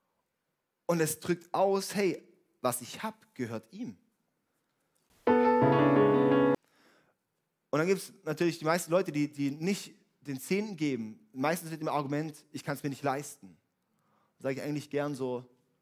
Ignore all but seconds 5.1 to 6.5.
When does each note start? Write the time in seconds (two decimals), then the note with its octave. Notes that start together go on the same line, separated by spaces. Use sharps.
5.27 B3 A4
5.44 A4
5.62 C#3 E4
5.72 C#4
5.79 D4
5.96 G#3 C#4
6.14 B3
6.31 C#4